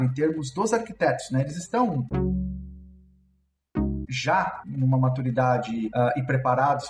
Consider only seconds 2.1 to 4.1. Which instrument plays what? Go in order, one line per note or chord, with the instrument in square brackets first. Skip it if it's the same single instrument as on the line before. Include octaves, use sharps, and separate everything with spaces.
[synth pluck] C#2 C#3 F#3
C#2 C#3 G#3 D#4 F#4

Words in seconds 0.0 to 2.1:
em termos dos arquitetos? Né? Eles estão